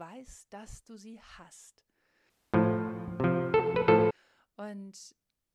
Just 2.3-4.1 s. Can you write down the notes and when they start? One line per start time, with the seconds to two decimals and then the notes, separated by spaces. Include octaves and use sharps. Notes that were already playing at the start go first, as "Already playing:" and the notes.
2.54 A2 F3
3.20 C3 F3
3.54 A4
3.76 B4
3.88 A2 F3 A4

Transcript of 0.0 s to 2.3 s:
weißt, dass du sie hast.